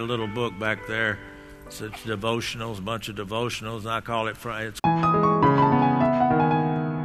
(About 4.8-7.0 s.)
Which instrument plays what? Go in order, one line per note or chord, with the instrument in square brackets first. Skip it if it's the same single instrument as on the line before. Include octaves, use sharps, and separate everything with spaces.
[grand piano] E3 [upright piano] G#5
[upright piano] D#6
[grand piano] G#3
[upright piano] C#6
[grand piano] C#3 [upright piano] B5
[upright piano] B5
A5
[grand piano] B3
[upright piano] G#5
[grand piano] B3 [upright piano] E5
[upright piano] F#5
[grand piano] D#3
[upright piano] G#5
G#5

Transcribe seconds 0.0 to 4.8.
little book back there. It's devotionals, a bunch of devotionals, I call it. From, it's